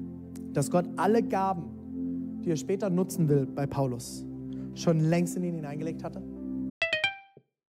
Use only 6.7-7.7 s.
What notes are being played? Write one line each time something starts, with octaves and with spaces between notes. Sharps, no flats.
E5
D#5
G5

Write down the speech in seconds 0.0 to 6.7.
dass Gott alle Gaben, die er später nutzen will bei Paulus, schon längst in ihn hineingelegt hatte?